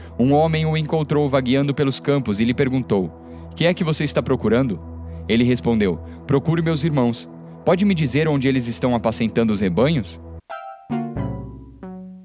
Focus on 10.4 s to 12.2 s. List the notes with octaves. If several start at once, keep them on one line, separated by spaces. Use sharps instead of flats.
E5 F5 G5 E6 F6
D3 A#3 F4 F#4
B1 A2 C3 F#3 C#4 B5
F#3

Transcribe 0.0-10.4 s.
Um homem o encontrou vagueando pelos campos e lhe perguntou: Que é que você está procurando? Ele respondeu: Procuro meus irmãos. Pode me dizer onde eles estão apacentando os rebanhos?